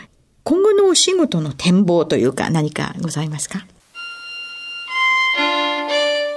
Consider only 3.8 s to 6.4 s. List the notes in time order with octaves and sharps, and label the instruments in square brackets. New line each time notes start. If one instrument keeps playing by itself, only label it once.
[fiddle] F6
C6
D4 F4
D5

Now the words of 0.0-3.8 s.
今後のお仕事の展望というか何かございますか？